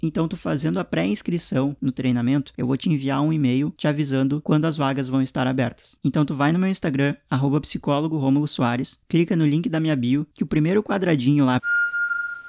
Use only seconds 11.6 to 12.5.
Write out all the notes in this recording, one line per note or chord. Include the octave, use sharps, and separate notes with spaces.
F6